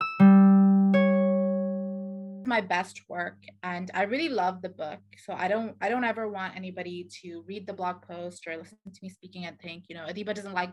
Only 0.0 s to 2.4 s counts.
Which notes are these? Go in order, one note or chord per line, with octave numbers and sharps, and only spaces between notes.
E6
G3
C#5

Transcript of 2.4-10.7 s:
my best work and I really love the book. So I don't I don't ever want anybody to read the blog post or listen to me speaking and think, you know, Adiba doesn't like